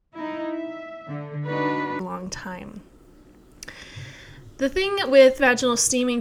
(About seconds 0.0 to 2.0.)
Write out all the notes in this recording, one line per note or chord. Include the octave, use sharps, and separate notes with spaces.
D#4 E4
E5
D3
D4 D#4 F#4 B4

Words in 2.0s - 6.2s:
long time the thing with vaginal steaming